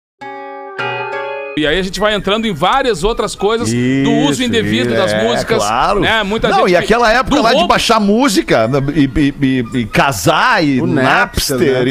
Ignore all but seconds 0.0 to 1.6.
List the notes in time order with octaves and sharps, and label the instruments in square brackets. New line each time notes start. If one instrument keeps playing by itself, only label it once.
[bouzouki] C#4 [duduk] G4
[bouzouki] B2 C#4 A#4 [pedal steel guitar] G#4 F6 G6 [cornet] A5
[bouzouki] D4 C#5 D5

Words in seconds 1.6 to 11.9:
E aí a gente vai entrando em várias outras coisas do Isso, uso indevido isso. das É, músicas. Claro. Né? Muita não, gente e que- aquela época do lá de roubo- baixar música né, e, e- e- e casar e O Napster, Napster, né?